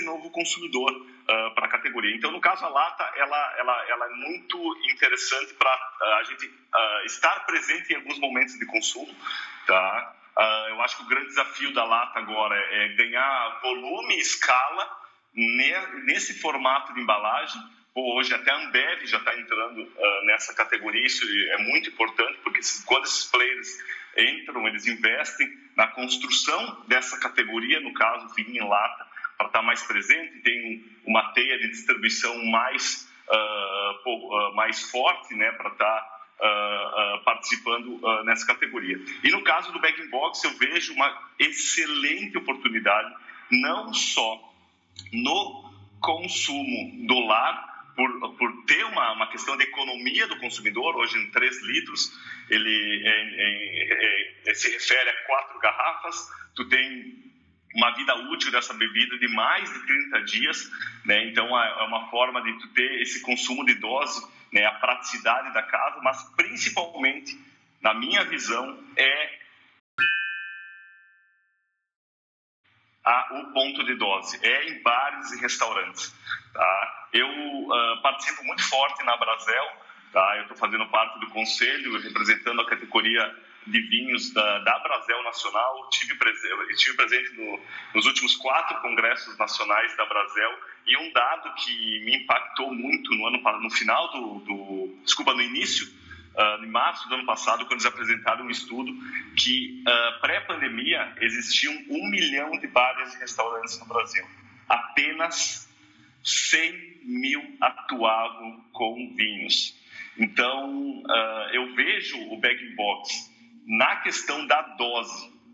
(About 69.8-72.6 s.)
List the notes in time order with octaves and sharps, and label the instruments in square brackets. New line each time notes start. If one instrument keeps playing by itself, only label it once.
[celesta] F6 G6 A6 D#7 E7 F#7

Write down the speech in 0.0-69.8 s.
novo consumidor para a categoria. Então no caso a lata ela ela, ela é muito interessante para a gente estar presente em alguns momentos de consumo, tá? Uh, eu acho que o grande desafio da lata agora é ganhar volume e escala nesse formato de embalagem. Hoje até a Ambev já está entrando uh, nessa categoria, isso é muito importante, porque quando esses players entram, eles investem na construção dessa categoria, no caso vinho em lata, para estar tá mais presente, tem uma teia de distribuição mais, uh, mais forte né, para estar tá uh, uh, participando uh, nessa categoria. E no caso do bag box, eu vejo uma excelente oportunidade, não só no consumo do lar, por, por ter uma, uma questão de economia do consumidor, hoje em 3 litros, ele é, é, é, se refere a quatro garrafas, tu tem uma vida útil dessa bebida de mais de 30 dias, né? então é, é uma forma de tu ter esse consumo de dose né, a praticidade da casa, mas principalmente, na minha visão, é